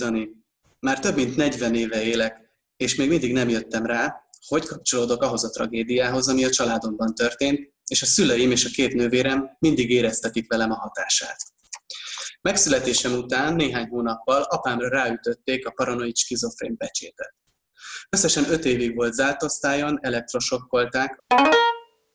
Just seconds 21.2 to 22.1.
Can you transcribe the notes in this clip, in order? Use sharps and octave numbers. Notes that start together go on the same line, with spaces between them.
B3
C#4
D#4
A#4